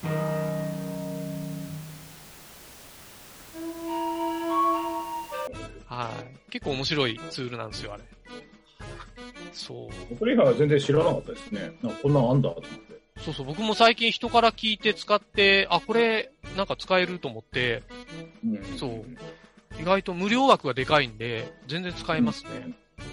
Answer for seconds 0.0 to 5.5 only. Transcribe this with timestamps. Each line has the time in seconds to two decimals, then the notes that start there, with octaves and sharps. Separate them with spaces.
0.03 F#2 D#3 D#4 A#4
3.54 E4
3.87 A#5
4.49 C#6
4.72 A#5
5.32 C5 D5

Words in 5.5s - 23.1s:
はい。結構面白いツールなんですよ、あれ。そう。それ以外は全然知らなかったですね。なんかこんなのあんだと思って。そうそう、僕も最近人から聞いて使って、あ、これ、なんか使えると思って、うんそう意外と無料枠がでかいんで、全然使えますね。